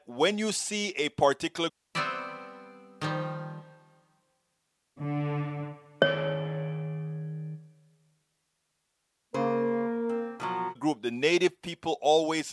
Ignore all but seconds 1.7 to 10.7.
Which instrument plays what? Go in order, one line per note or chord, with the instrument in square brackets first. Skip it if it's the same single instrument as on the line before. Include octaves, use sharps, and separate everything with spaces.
[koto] G3 B3 C4 C5 D5 E5
D#3 F3 G3
[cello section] D3
[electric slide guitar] D#3 G#4 D5 [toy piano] C#5
[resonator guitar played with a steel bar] C#3 C5 [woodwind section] A#3 [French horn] A#4
[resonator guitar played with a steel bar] C4
B2 F3 F#3